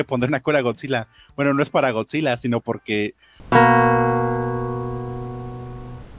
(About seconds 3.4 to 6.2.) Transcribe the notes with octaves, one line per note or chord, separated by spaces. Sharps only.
B2 A#3